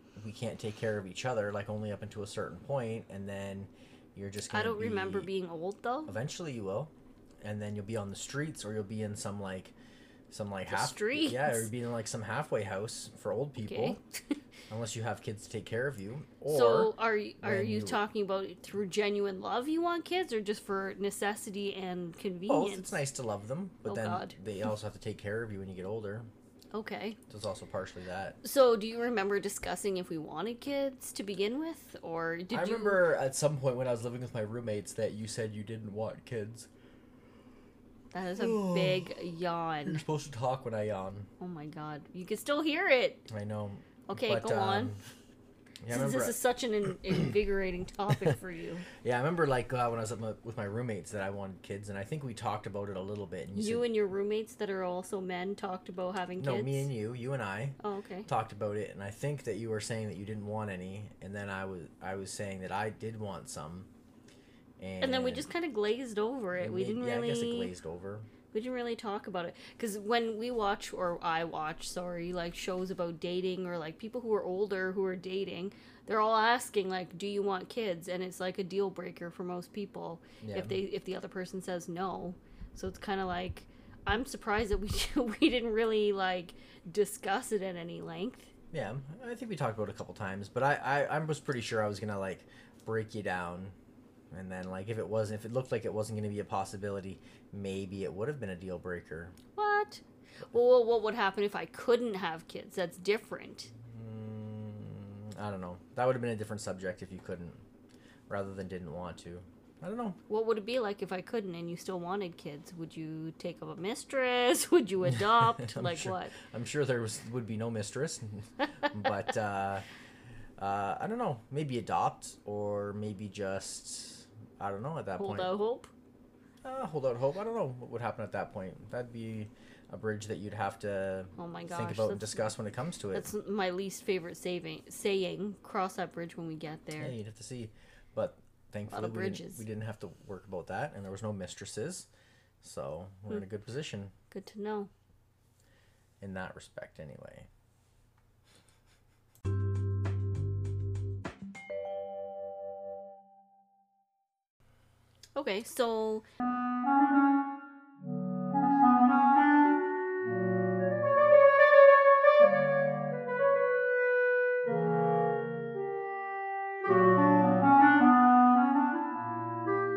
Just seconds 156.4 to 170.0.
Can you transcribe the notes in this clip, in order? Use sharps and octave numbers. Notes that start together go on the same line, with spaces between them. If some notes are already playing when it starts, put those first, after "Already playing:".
Already playing: B3
C#4
D4
C#4
D3 F#3 B3
C#4
B3
C#4
B3
B3
C#4
D4
F#4
A#2 F#3 A#3
C#5
D5
C#5
D5
C#5
C#5
D5
C#5
C#5
C#5
D5
D3 G3 A#3 C#5
C#5
B4
B4
C#5
B4
C#3 E3 A#3 A#4
G4
G4
A#2 F#3 A#3 F#4
D4
B3
C#4
D4
B3
C#4
D4
E4
A#2 A#3
G4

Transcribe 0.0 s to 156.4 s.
we can't take care of each other, like only up until a certain point, and then you're just. I don't be- remember being old though. Eventually, you will, and then you'll be on the streets, or you'll be in some like, some like half streets. Yeah, or you'll be in like some halfway house for old people, Okay. unless you have kids to take care of you. Or so are you are you you- talking about through genuine love you want kids or just for necessity and convenience? both. It's nice to love them, but Oh, then God. they also have to take care of you when you get older. Okay. So it's also partially that. So do you remember discussing if we wanted kids to begin with or did I you remember at some point when I was living with my roommates that you said you didn't want kids. That is a big yawn. You're supposed to talk when I yawn. Oh my god. You can still hear it. I know. Okay, But, go on. um, Yeah, Since remember. this is such an in- invigorating topic for you. yeah, I remember like uh, when I was with my, with my roommates that I wanted kids, and I think we talked about it a little bit. And you, You said, and your roommates that are also men talked about having no, kids. No, me and you, you and I Oh, okay. talked about it, and I think that you were saying that you didn't want any, and then I was I was saying that I did want some, And, And then we just kind of glazed over it. We didn't yeah, really I guess it glazed over. we didn't really talk about it because when we watch or i watch sorry like shows about dating or like people who are older who are dating they're all asking like do you want kids and it's like a deal breaker for most people Yeah. if they if the other person says no so it's kind of like i'm surprised that we we didn't really like discuss it at any length Yeah, I think we talked about it a couple times, but I, I, I was pretty sure I was gonna like break you down, and then like if it wasn't, if it looked like it wasn't gonna be a possibility, maybe it would have been a deal breaker. what well what would happen if i couldn't have kids that's different Mm, I don't know. That would have been a different subject if you couldn't, rather than didn't want to. I don't know. What would it be like if I couldn't and you still wanted kids? Would you take up a mistress? Would you adopt? Like sure- what? I'm sure there was would be no mistress, but uh, uh, I don't know. Maybe adopt or maybe just I don't know at that Hold point. Hold out hope? Uh, hold out hope. I don't know what would happen at that point. That'd be a bridge that you'd have to Oh my think about and discuss when it comes to it. That's my least favorite saving, saying. Cross that bridge when we get there. Yeah, you'd have to see. But thankfully, we didn't, we didn't have to work about that, and there was no mistresses, so we're Hmm. in a good position Good to know. in that respect, anyway. Okay, so